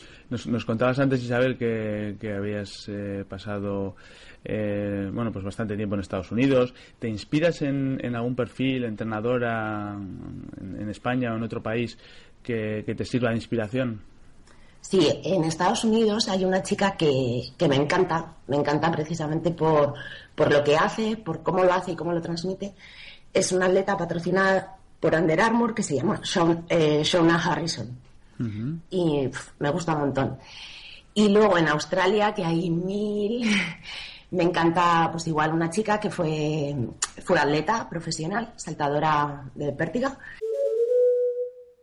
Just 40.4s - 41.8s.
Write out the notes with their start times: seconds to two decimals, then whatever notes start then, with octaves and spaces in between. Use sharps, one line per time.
40.42 A4
40.53 C#5
40.65 A4
40.76 A#4
40.88 B4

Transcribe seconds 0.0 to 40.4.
Nos, nos, contabas antes, Isabel, que, que habías eh, pasado eh, bueno, pues bastante tiempo en Estados Unidos. ¿Te inspiras en, en algún perfil, entrenadora en, en, España o en otro país que, te sirva de inspiración? Sí, en Estados Unidos hay una chica que, que me encanta, me encanta precisamente por, por lo que hace, por cómo lo hace y cómo lo transmite. Es una atleta patrocinada por Under Armour que se llama Shauna, eh, Harrison Uh -huh. Y pff, me gusta un montón. Y luego en Australia, que hay mil, me encanta, pues igual una chica que fue, fue atleta profesional, saltadora de pértiga,